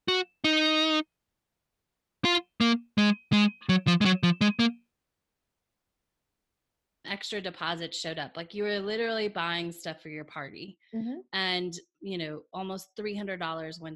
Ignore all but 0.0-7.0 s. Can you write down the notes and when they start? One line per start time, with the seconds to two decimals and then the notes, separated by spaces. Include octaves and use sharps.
0.08 F#4
0.44 D#4
2.25 F4
2.61 A#3
2.98 G#3
3.33 G#3
3.69 F#3
3.87 F3
4.01 G#3
4.05 F#3
4.23 F3
4.41 G#3
4.59 A#3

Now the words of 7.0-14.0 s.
extra deposits showed up, like you were literally buying stuff for your party, mm-hmm. and you know almost three hundred dollars one